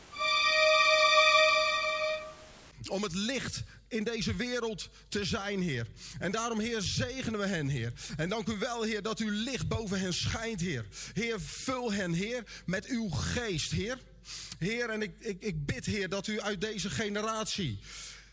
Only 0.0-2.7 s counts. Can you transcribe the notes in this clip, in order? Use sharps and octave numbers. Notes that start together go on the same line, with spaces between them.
D#5 D6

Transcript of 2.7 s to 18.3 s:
Om het licht in deze wereld te zijn, Heer. En daarom, Heer, zegenen we hen, Heer. En dank u wel, Heer, dat uw licht boven hen schijnt, Heer. Heer, vul hen, Heer, met uw geest, Heer. Heer, en ik, ik, ik bid, Heer, dat u uit deze generatie